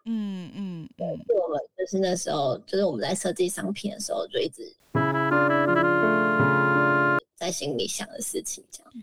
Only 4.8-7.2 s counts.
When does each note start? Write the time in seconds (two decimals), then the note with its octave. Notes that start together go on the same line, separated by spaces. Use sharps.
4.95 C#3 E4
5.13 E4
5.31 D4 F4
5.49 E4
5.67 F3 F4
5.75 E4
5.83 F4
6.02 A3
6.39 C#3
6.75 D4